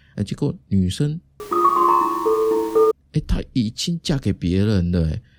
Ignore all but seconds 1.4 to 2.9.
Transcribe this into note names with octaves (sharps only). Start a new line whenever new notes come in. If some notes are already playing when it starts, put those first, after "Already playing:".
Already playing: G#4
F4 D#6
C#6
F4 C6
A#5
E4
A4
E4
A4